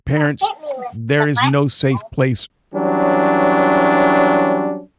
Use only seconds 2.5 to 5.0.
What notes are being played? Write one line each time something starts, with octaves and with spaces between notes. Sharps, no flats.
E3 F#3 G3 C#4 D4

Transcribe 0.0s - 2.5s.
parents there is no safe place